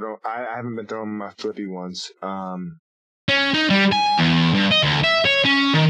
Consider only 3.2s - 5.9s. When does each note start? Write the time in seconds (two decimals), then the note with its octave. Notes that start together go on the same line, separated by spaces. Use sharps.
3.29 C#4
3.54 D#4
3.70 G3
3.93 G#5
4.19 E2
4.54 G2
4.71 D#5
4.83 D2
5.03 E5
5.25 C#5
5.45 C#4
5.74 D#3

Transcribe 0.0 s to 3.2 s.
I don't. I, I haven't been throwing my flippy ones. Um,